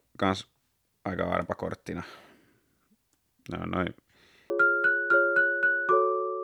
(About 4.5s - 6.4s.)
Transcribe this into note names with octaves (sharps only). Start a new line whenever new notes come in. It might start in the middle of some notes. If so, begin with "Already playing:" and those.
Already playing: F4 G#4 C#5
F6
F#6
F4 G#4 C#5 F6
F#6
F#6
F#4 A4 C#5 D6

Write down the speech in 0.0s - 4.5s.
kans aika arpakorttina. No, noin